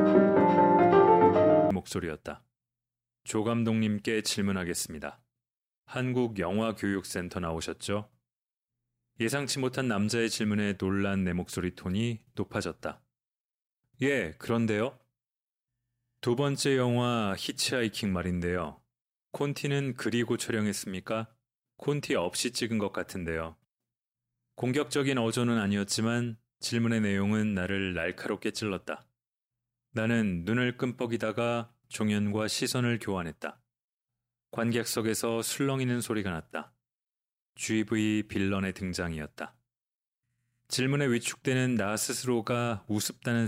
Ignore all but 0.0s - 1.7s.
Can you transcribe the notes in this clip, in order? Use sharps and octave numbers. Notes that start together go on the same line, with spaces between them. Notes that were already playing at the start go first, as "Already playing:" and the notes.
Already playing: F3 G3 D#4
G3
F3 D4
F3
F3 F4
G4
F3
A4
G2 A4
D#5
D#3
F5